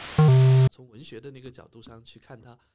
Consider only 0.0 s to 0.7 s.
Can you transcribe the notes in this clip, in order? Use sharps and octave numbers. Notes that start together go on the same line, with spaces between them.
D#3
C3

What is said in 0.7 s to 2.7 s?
从文学的那个角度上去看它，